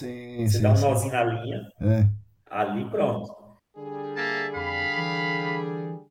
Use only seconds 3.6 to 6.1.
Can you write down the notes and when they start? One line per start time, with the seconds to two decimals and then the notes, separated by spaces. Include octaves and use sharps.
3.77 D3 G3 G#4
4.17 A#3 E5 A5
4.55 F2 F5 B5
4.97 E3